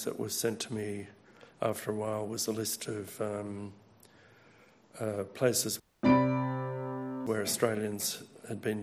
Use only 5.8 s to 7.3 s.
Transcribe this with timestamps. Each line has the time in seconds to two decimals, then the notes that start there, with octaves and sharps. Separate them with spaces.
6.03 C3 D5 B5 D7